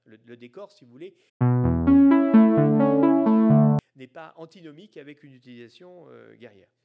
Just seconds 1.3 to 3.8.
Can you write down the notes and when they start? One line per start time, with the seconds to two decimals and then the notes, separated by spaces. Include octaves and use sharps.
1.41 B2
1.64 E2
1.87 C#4
2.11 E4
2.33 A3
2.57 D3
2.79 C#4
3.03 E4
3.26 A3
3.50 D3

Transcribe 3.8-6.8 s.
n'est pas antinomique avec une utilisation euh, guerrière.